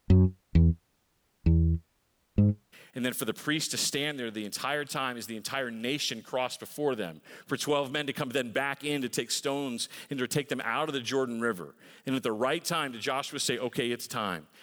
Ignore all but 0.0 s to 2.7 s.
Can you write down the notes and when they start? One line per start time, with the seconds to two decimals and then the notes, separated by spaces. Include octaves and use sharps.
0.10 F#2
0.55 E2
1.46 E2
2.38 G#2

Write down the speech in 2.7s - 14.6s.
and then for the priest to stand there the entire time as the entire nation crossed before them. For 12 men to come then back in to take stones and to take them out of the Jordan River. And at the right time, to Joshua say, okay, it's time.